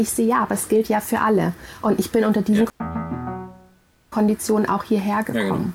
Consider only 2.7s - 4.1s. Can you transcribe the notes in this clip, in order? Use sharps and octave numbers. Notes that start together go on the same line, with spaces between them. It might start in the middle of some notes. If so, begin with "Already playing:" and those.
E2
E2
B2
F#3